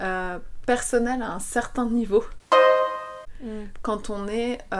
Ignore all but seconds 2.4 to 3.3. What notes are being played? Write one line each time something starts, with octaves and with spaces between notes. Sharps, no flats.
C5 D#5